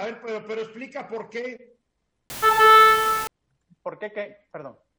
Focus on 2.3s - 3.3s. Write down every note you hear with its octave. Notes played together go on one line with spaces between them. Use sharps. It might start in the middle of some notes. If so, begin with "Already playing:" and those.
A4
A5
A4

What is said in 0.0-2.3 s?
A ver, pero, pero explica por qué.